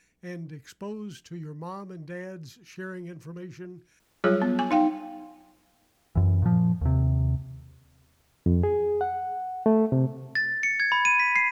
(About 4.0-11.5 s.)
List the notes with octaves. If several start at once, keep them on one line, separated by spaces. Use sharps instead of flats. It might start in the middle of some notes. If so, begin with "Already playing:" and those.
F#3 G3 F4 G#4 C#5
B3
G#5
D#4 F5 G5
F#2 E3
A#2 F3
D#2 C3
F2
G#4
F#5
A3
C3
A6
C#7
G#6
B5
D#7
B6
C7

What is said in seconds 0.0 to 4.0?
and exposed to your mom and dad's sharing information